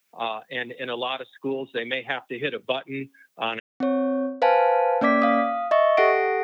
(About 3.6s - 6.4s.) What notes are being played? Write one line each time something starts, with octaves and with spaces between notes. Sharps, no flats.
C4 C#5
B4 C5 F5 G#5 A5
A#3 C#4 D5 D6 B6
F5 D#6
D#5 E5 C#6
G4 A4 F#5 A#6 D7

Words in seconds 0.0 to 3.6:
uh, and in a lot of schools, they may have to hit a button on